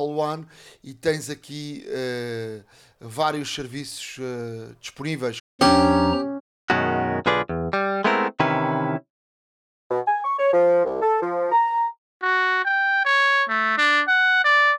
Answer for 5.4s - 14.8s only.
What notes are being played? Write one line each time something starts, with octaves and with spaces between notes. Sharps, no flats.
E2 F3 C#4 D4 G4 A#5
F#2 B2 D#3 G#3 C#4 F#4
B1 D3 F4 G#4 B4 D5
E2
G3
G#3 A3 B3 C4 E4 A#4
C3 D#3 E3 C#4 E4 B4
B2
G#5
C#6
C#5
F3
C2
A4
F3
A#5
F#4
G5
C#5
A3
D4
F#5
D5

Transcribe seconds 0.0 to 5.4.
One e tens aqui vários serviços disponíveis